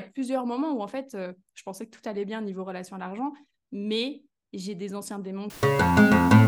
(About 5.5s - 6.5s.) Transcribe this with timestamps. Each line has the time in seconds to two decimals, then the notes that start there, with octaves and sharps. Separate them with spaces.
5.63 C#3
5.79 F2
5.97 G#3
6.11 F2
6.31 A2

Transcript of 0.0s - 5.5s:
a plusieurs moments où en fait, euh, je pensais que tout allait bien niveau relation à l'argent, mais j'ai des anciens démons